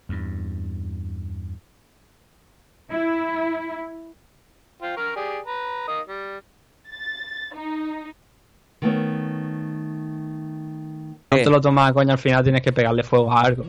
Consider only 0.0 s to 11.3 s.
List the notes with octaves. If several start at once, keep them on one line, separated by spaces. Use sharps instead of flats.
E2 G2
E4
F4 C5 G5
A#4 C#6 F6
G4 G#4 D5
B4 A#5
A#3 D#4 D#6
G3
A6
D#4
D#3 A3 B3 C#5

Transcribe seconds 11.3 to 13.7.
no te lo tomas a coña al final tienes que pegarle fuego a algo.